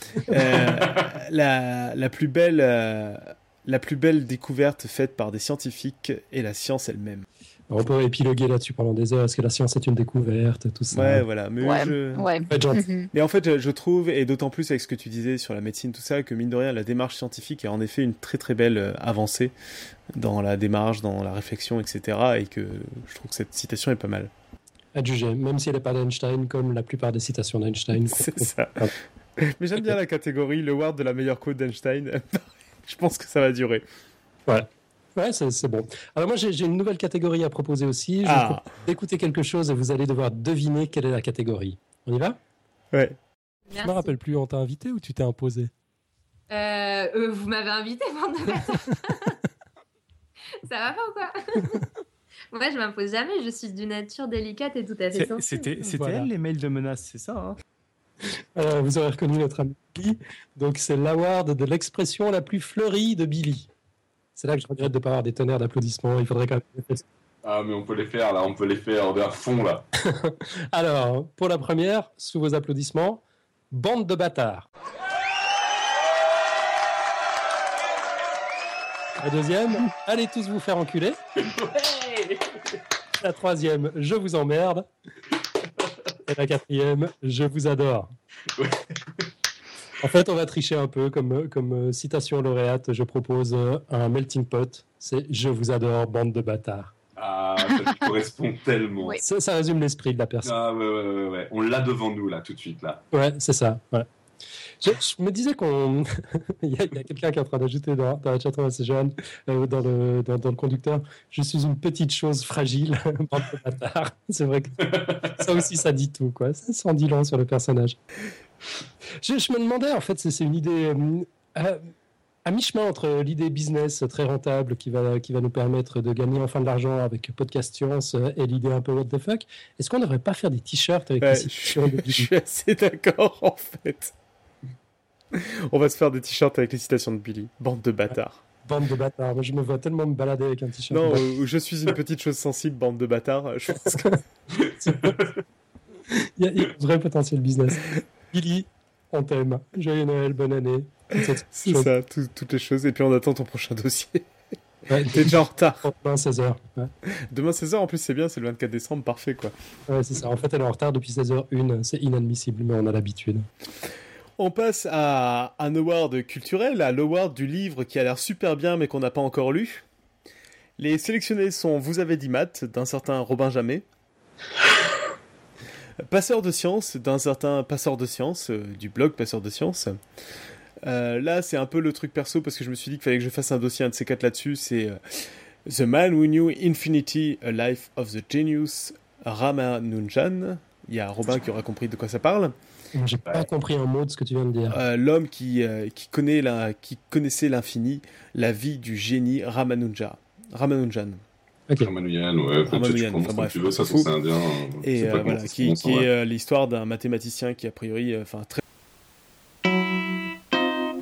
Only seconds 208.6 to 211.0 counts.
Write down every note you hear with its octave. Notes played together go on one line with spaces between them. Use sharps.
F#3 E4
C4 D#4 F4 C5